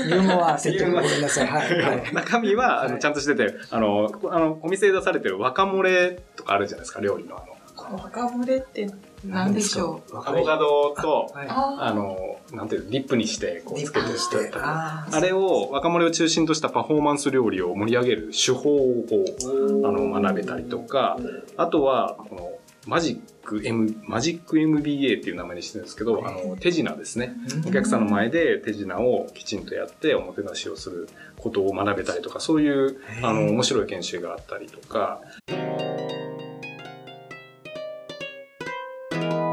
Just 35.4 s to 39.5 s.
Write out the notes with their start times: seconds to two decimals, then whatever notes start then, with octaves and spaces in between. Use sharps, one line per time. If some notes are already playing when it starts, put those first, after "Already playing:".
35.48 C3 D#3 F#3 A#3 A#5
35.79 A#5
35.98 B5
36.09 A#5
36.39 A#5
36.63 G#5
36.79 F5
36.85 F#5
37.07 F5
37.31 E5
37.65 D#5
37.75 D5
38.09 D5
38.21 C#5
38.61 B4
38.66 C5
39.11 E3 G#3 B3 B4
39.21 A#4
39.31 B4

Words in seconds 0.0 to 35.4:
ユーモア、接客ごめんなさい。はい。はい。中身は、あの、はいちゃんとしてて、あの、こあの、お店で出されてる若漏れとかあるじゃないですか、料理のあの、若漏れって何でしょう。うアボカドと、はい。ああの、なんていうの、ディップにして、こう、つけてップにして。ああれを、若者を中心としたパフォーマンス料理を盛り上げる手法を、あの、学べたりとか、あとは、この、マジック M、マジック MBA っていう名前にしてるんですけど、あの、手品ですね。お客さんの前で手品をきちんとやっておもてなしをすることを学べたりとか、そういう、あの、面白い研修があったりとか、